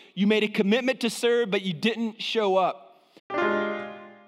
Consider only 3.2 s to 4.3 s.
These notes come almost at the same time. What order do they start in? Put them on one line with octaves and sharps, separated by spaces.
G4 D4 F4 G#3